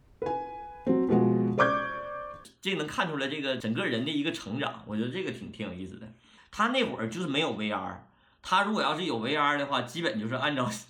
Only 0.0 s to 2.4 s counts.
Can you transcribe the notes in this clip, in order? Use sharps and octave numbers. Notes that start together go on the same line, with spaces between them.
B4 G#5
F#3 C4
B2 F3 G#3 F#4
C5 D5 C#6 D6 G6 G#6